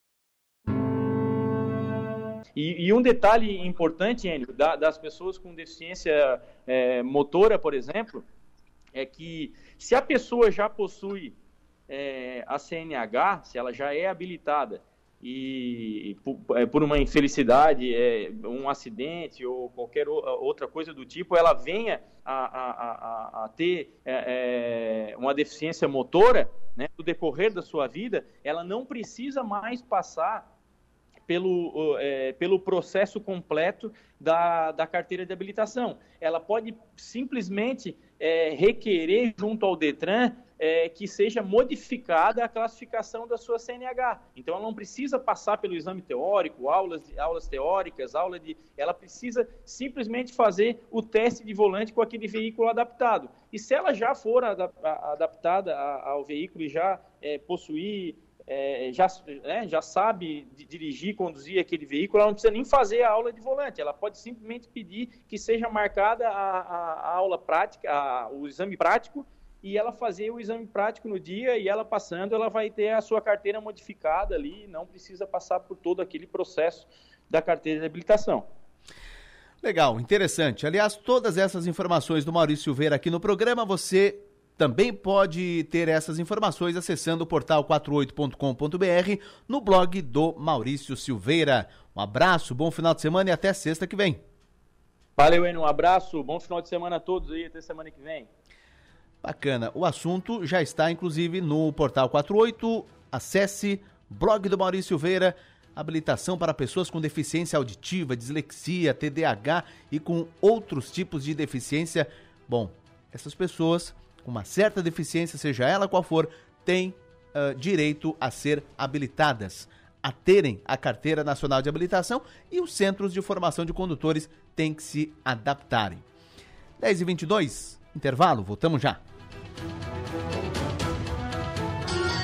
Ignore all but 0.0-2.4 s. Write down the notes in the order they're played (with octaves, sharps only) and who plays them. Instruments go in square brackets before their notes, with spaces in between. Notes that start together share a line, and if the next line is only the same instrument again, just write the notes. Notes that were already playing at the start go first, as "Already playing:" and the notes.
[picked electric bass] G#2 C3 [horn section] A3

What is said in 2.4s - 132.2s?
E, e, um detalhe importante, Enio, da, das pessoas com deficiência é, motora, por exemplo, é que se a pessoa já possui é, a CNH, se ela já é habilitada e por, é, por uma infelicidade, é, um acidente ou qualquer outra coisa do tipo, ela venha a, a, a, a ter é, é, uma deficiência motora, né, no decorrer da sua vida, ela não precisa mais passar pelo, é, pelo processo completo da, da carteira de habilitação. Ela pode simplesmente é, requerer junto ao Detran é, que seja modificada a classificação da sua CNH. Então, ela não precisa passar pelo exame teórico, aulas, aulas teóricas, aula de. Ela precisa simplesmente fazer o teste de volante com aquele veículo adaptado. E se ela já for adaptada ao veículo e já é, possuir é, já, né, já sabe dirigir, conduzir aquele veículo, ela não precisa nem fazer a aula de volante, ela pode simplesmente pedir que seja marcada a, a, a aula prática, a, o exame prático, e ela fazer o exame prático no dia e ela passando, ela vai ter a sua carteira modificada ali, não precisa passar por todo aquele processo da carteira de habilitação. Legal, interessante. Aliás, todas essas informações do Maurício Silveira aqui no programa você também pode ter essas informações acessando o portal 48.com.br no blog do Maurício Silveira. Um abraço, bom final de semana e até sexta que vem. Valeu, Eno, um abraço, bom final de semana a todos aí, até semana que vem. Bacana, o assunto já está inclusive no portal 48. Acesse blog do Maurício Silveira, habilitação para pessoas com deficiência auditiva, dislexia, TDAH e com outros tipos de deficiência. Bom, essas pessoas com uma certa deficiência, seja ela qual for, têm uh, direito a ser habilitadas, a terem a Carteira Nacional de Habilitação e os centros de formação de condutores têm que se adaptarem. 10 e 22 intervalo, voltamos já.